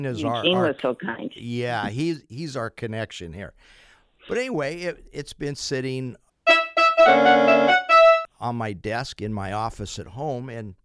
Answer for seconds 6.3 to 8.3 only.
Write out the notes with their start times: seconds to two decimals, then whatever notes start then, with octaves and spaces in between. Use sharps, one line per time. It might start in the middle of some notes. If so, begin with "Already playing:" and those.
6.47 E5
6.77 E5
6.97 E5
7.05 D3 A#3 C#4 F#5
7.26 F#5
7.48 E5
7.68 F#5
7.89 E5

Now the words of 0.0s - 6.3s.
is Eugene our. Eugene was so kind. Yeah, he's he's our connection here. But anyway, it, it's been sitting